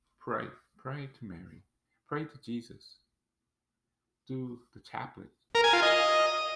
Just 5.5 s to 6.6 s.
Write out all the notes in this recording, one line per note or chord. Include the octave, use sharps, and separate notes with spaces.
A#4
G#5
F4
D#5